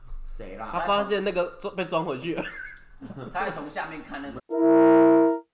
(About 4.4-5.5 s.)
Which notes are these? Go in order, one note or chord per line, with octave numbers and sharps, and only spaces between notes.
E4 A#4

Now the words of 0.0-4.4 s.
谁啦？他发现那个装被装回去了。他在从下面看那个。